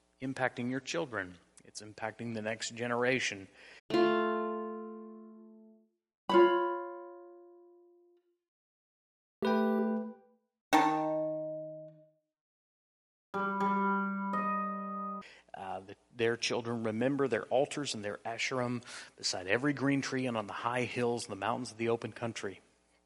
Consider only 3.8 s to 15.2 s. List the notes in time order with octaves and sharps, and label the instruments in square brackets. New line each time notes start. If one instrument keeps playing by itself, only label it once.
[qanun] A3 F4
[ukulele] F4 C#5 B5
[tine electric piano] A3 B4 G5 [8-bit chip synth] G4
[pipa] D#3 D#4 A5
[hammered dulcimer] G3
G3
D#5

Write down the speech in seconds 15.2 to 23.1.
Uh, the, their children remember their altars and their asherim beside every green tree and on the high hills and the mountains of the open country.